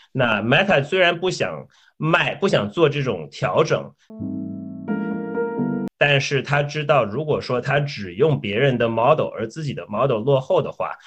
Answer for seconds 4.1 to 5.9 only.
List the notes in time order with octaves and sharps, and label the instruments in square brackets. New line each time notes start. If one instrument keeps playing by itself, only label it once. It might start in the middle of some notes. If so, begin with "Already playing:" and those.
Already playing: [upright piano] A3
[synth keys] G#2 E3 G3 C4 D#4
[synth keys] F3 G#3 C#4 E4 A4 [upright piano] A#3 A#4
[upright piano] A#3 A#4
A#3 A#4
[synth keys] D3 G3 B3 E4 A4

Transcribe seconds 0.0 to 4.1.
那 Meta 虽然不想 卖，不想做这种调整。